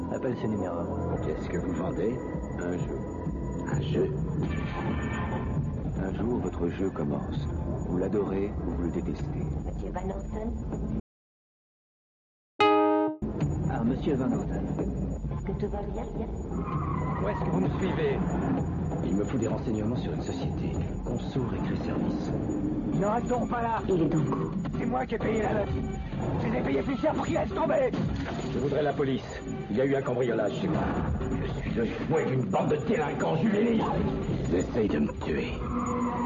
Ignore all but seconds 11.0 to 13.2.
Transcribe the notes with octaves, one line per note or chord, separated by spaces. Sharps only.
D#4 G#4